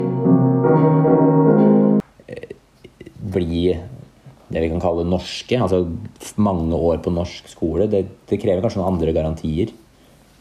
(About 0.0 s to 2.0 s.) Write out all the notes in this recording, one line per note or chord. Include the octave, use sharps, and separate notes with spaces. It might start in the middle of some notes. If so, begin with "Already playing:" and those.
Already playing: C3 F#3 A#3
C3 F#3 A#3
D#3 A#3 C#4 F#4 A#4
D#3 A#3 C#4 F#4 A#4
G#3 C4 F4 A#4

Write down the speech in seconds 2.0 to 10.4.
eh, bli det vi kan kalle norske, altså mange år på norsk skole, det, det krever kanskje noen andre garantier.